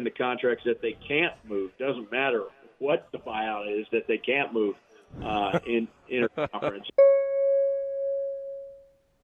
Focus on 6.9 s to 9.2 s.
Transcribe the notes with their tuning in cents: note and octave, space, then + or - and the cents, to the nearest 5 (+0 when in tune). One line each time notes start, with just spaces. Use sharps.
C#5 -10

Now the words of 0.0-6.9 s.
the contracts that they can't move. Doesn't matter what the buyout is that they can't move uh, in interconference.